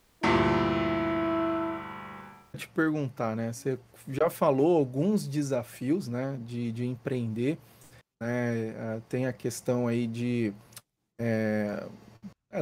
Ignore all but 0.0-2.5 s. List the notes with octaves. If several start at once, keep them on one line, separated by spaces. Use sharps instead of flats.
D2 G2 A#2 E4